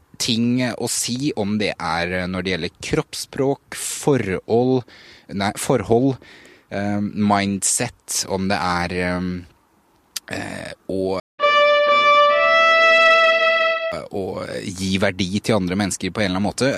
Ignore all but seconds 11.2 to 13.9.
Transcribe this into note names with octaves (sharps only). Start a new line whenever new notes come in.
D5
D5
E5